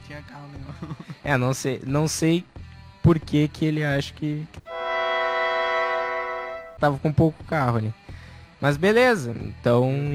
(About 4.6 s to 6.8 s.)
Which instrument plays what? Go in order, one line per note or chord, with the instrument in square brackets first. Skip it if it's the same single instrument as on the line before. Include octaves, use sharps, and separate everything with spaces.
[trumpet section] C4 F#4 B4 [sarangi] E5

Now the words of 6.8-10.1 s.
tava com pouco carro ali. Mas beleza, então.